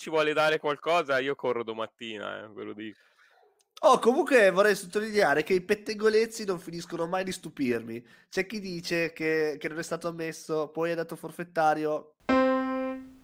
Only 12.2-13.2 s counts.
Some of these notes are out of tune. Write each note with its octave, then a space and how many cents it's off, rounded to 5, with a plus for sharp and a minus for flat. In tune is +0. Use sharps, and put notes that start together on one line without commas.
C4 +0 C5 -10